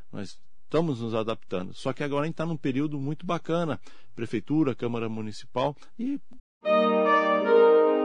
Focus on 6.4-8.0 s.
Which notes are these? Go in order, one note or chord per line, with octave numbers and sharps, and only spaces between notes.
G3 A#3 D#4 D#5
D5
G#3 C4 D#4 A#4